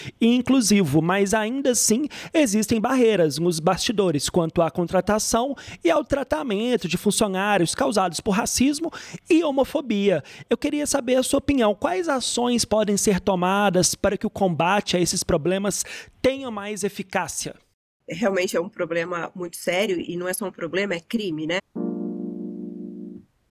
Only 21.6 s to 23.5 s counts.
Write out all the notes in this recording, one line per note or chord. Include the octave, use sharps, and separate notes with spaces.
F#3 G#3 A#3 D4 F4